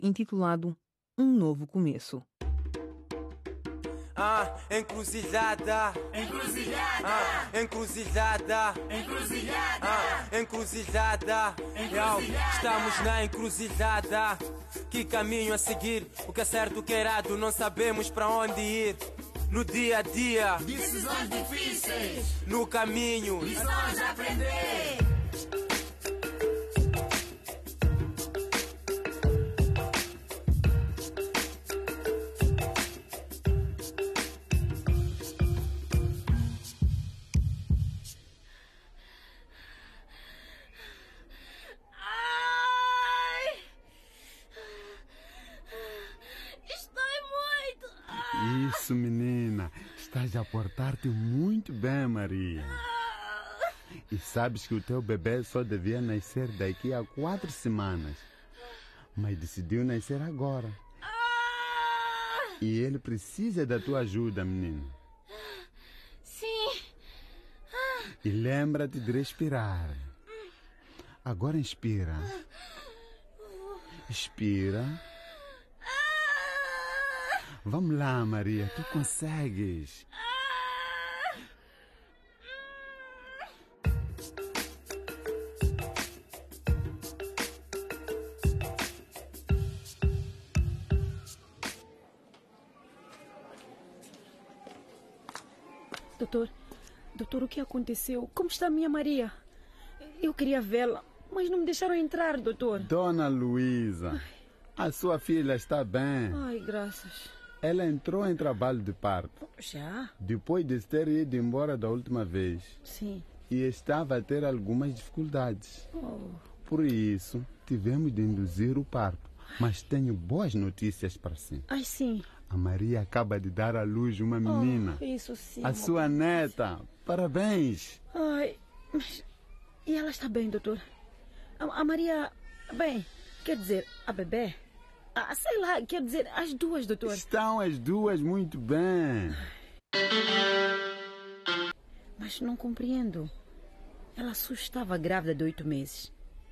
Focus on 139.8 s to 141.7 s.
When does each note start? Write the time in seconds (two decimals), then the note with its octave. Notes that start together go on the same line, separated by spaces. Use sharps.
139.94 G3
140.11 A3
140.28 G3
141.49 F3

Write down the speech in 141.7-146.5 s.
Mas não compreendo. Ela só estava grávida de oito meses.